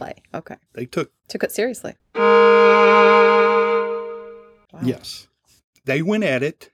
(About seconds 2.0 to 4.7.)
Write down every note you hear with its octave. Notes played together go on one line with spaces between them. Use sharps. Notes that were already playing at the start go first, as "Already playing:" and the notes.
G#3 A#4